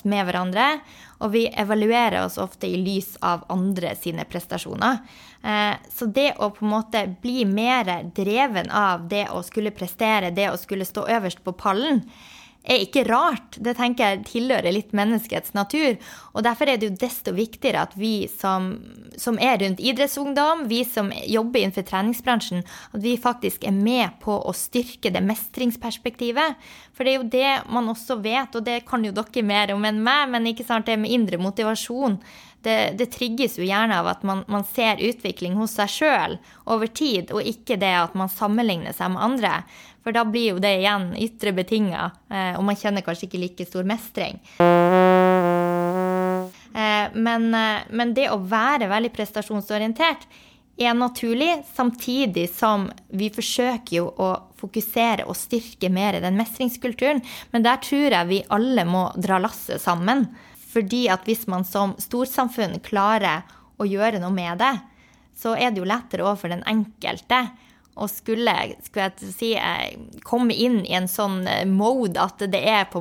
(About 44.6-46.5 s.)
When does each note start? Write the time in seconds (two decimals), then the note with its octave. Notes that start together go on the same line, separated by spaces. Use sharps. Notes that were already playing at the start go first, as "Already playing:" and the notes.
Already playing: F3
44.90 F#3
45.41 F3
45.92 F#3